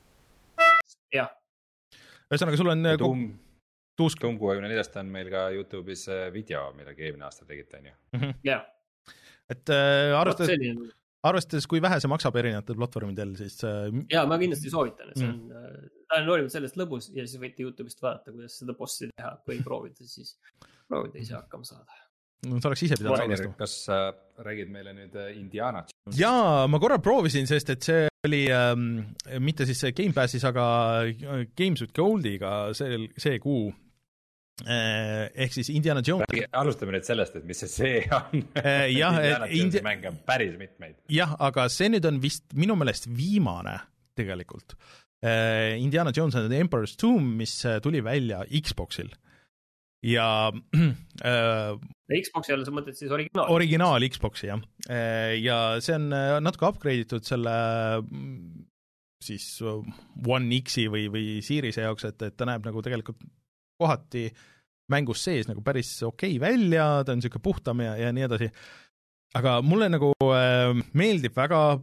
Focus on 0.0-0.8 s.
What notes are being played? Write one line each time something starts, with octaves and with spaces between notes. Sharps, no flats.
E5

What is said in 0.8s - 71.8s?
jah. ühesõnaga, sul on Doom, Doom kuuekümne neljast on meil ka Youtube'is äh, video, millega eelmine aasta tegite, on ju. Mhm. jah. et äh, arvestades, arvestades, kui vähe see maksab erinevatel platvormidel, siis äh.... ja ma kindlasti soovitan, et see on mm., äh, ta on hoolimata sellest lõbus ja siis võite Youtube'ist vaadata, kuidas seda bossi teha, kui proovida, siis proovida ise hakkama saada no sa oleks ise pidanud salvestama. kas sa äh, räägid meile nüüd äh, Indiana jaa, ma korra proovisin, sest et see oli ähm, mitte siis Gamepassis, aga äh, Games with Goldiga sel, see kuu. Ehk siis Indiana Jones. alustame nüüd sellest, et mis see see on äh,. jah, et Indi... mänge on päris mitmeid. jah, aga see nüüd on vist minu meelest viimane tegelikult äh,. Indiana Jones and the Emperor's Tomb, mis tuli välja Xboxil ja äh,. Xboxi all sa mõtled siis originaal? originaal Xboxi jah, äh, ja see on äh, natuke upgrade itud selle mm, siis äh, One X-i või, või Series'e jaoks, et, et ta näeb nagu tegelikult kohati mängus sees nagu päris okei okay välja, ta on niisugune puhtam ja, ja nii edasi, aga mulle nagu äh, meeldib väga